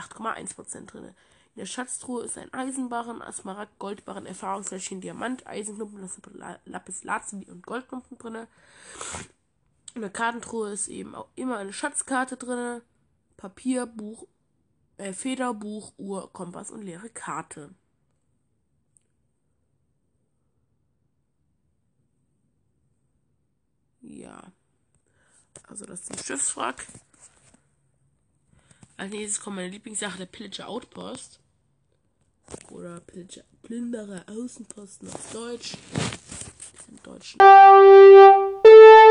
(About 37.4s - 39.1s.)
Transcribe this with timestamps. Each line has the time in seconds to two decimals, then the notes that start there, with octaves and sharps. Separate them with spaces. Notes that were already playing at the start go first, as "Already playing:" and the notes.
Already playing: G4
38.65 A4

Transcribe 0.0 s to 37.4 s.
8,1% drin. In der Schatztruhe ist ein Eisenbarren, Asmaragd, Goldbarren, Erfahrungsfläschchen, Diamant, Eisenklumpen, Lapis Lazuli und Goldklumpen drin. In der Kartentruhe ist eben auch immer eine Schatzkarte drin, Papier, Buch, äh, Feder, Buch, Uhr, Kompass und leere Karte. Ja. Also das ist ein Schiffswrack. Als nächstes kommt meine Lieblingssache, der Pillager Outpost. Oder Plünderer Außenposten auf Deutsch. Das sind deutsche